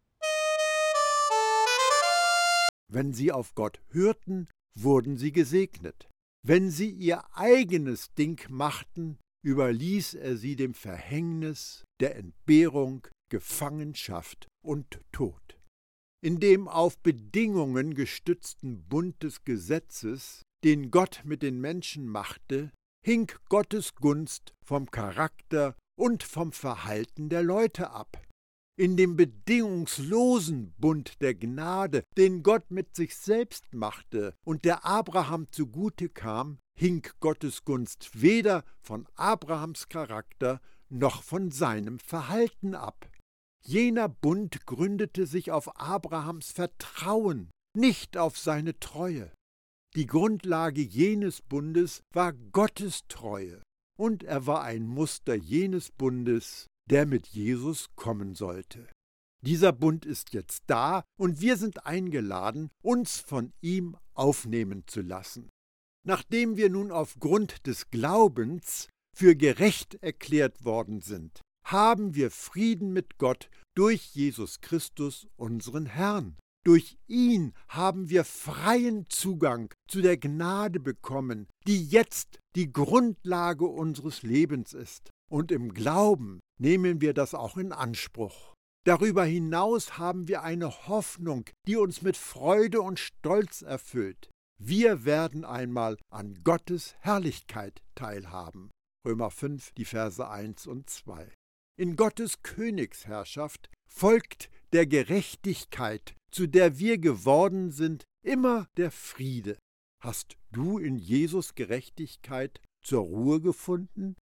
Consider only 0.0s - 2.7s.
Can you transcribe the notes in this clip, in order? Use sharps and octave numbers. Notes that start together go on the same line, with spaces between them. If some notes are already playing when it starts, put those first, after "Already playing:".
D#5
D#5
D5
A4
B4
C5
D5
F5